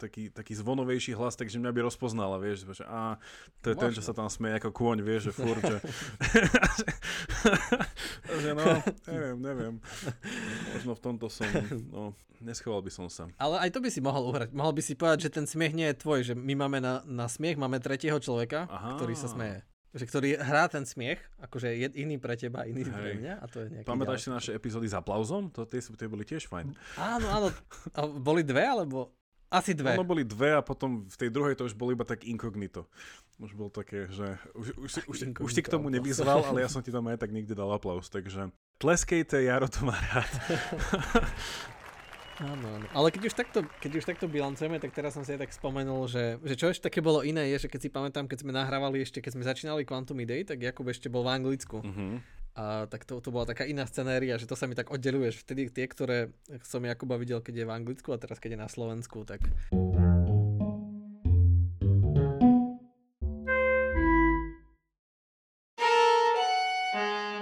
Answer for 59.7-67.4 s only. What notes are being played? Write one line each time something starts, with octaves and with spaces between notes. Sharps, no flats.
F#2
F2
G#2
G#3
F2
G2
D2
C#3
B3
D2
C5
G#1 E4
A4 A#4
F#5
G#3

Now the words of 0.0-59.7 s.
taký, taký zvonovejší hlas, takže mňa by rozpoznala, vieš, že a to je možno. ten, čo sa tam tam smeje ako kôň, vieš, že furt, že... že no, neviem, neviem. Možno v tomto som, no, neschoval by som sa. Ale aj to by si mohol uhrať. Mohol by si povedať, že ten smiech nie je tvoj, že my máme na, na smiech, máme tretieho človeka, Aha. ktorý sa smeje. Že ktorý hrá ten smiech, akože je iný pre teba, iný Hej. pre mňa a to je nejaký Pamätáš si naše epizódy s aplauzom? To, tie, tie boli tiež fajn. Áno, áno. A boli dve, alebo? Asi dve. Ono boli dve a potom v tej druhej to už bolo iba tak inkognito. Už bol také, že už, už, už, už, už ti k tomu nevyzval, ale ja som ti tam aj tak nikdy dal aplaus, takže tleskejte, Jaro to má rád. Áno, áno. Ale keď už, takto, keď už takto bilancujeme, tak teraz som si aj tak spomenul, že, že čo ešte také bolo iné je, že keď si pamätám, keď sme nahrávali ešte, keď sme začínali Quantum Day, tak Jakub ešte bol v Anglicku. Uh-huh. A tak to, to bola taká iná scenéria, že to sa mi tak oddeluješ. Vtedy tie, ktoré som Jakuba videl, keď je v Anglicku a teraz keď je na Slovensku, tak